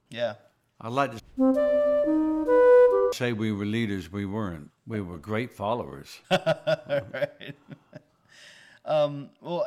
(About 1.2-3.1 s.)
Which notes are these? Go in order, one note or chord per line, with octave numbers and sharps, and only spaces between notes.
C4
D5
D#4
B4
G4